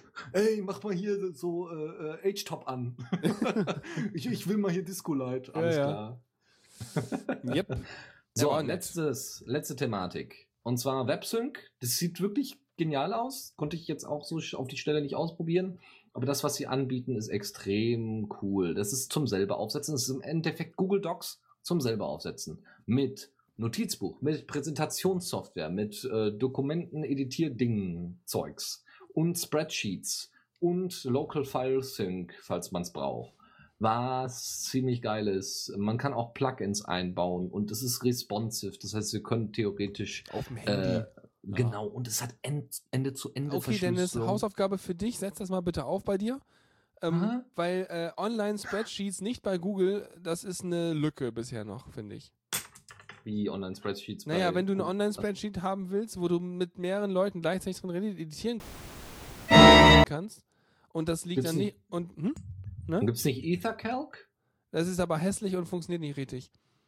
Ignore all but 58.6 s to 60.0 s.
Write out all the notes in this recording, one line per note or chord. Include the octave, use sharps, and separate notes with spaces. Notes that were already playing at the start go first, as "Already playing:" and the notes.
D2 D#3 E5 A#5 B5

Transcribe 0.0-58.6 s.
Ey, mach mal hier so äh, H-Top an. ich, ich will mal hier Disco-Light. Alles Ja, ja. klar. Yep. So, letztes, letzte Thematik. Und zwar WebSync. Das sieht wirklich genial aus. Konnte ich jetzt auch so auf die Stelle nicht ausprobieren. Aber das, was sie anbieten, ist extrem cool. Das ist zum selber aufsetzen. Das ist im Endeffekt Google Docs zum selber aufsetzen. Mit Notizbuch, mit Präsentationssoftware, mit äh, Dokumenten, Editierdingen, Zeugs und Spreadsheets und Local File Sync, falls man es braucht was ziemlich geil ist. Man kann auch Plugins einbauen und es ist responsive. Das heißt, wir können theoretisch Auf dem Handy. äh, genau und es hat End, Ende zu Ende Okay, Dennis. Hausaufgabe für dich, setz das mal bitte auf bei dir. Ähm, weil äh, Online-Spreadsheets nicht bei Google, das ist eine Lücke bisher noch, finde ich. wie Online Spreadsheets. Naja, wenn du eine Online-Spreadsheet haben willst, wo du mit mehreren Leuten gleichzeitig drin editieren